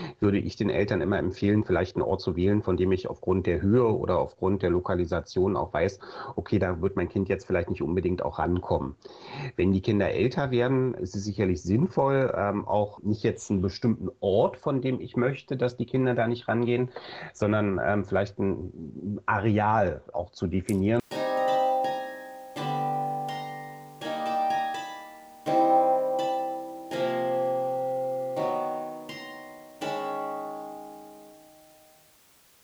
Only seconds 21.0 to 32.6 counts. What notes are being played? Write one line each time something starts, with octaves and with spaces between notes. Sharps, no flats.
G3 C4 D#4 G#5 A#5
A#5
A5 B5
G#5 A#5
D3 G3 B3 A5 B5
A#5 C6
G3 A#3 D#4 G#5 A#5
G5 A5
G#5 A#5
A5 B5
D#3 G3 C4 E4
A5 B5
C3 F3 A#3 G#5 A#5
D#3 F#3 B3
A#5 C6
D#3 G#3 C#4 A5 B5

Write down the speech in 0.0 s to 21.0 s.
würde ich den Eltern immer empfehlen, vielleicht einen Ort zu wählen, von dem ich aufgrund der Höhe oder aufgrund der Lokalisation auch weiß, okay, da wird mein Kind jetzt vielleicht nicht unbedingt auch rankommen. Wenn die Kinder älter werden, ist es sicherlich sinnvoll, ähm, auch nicht jetzt einen bestimmten Ort, von dem ich möchte, dass die Kinder da nicht rangehen, sondern ähm, vielleicht ein Areal auch zu definieren.